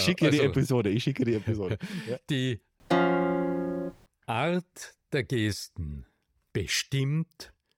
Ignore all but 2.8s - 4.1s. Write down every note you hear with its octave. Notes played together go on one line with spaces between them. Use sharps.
F#2 F3 C#4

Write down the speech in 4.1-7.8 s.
Art der Gesten bestimmt,